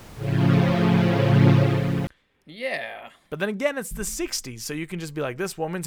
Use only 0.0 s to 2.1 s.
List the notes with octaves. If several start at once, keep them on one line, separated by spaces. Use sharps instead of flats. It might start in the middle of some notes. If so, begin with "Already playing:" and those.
A2 C#3 F3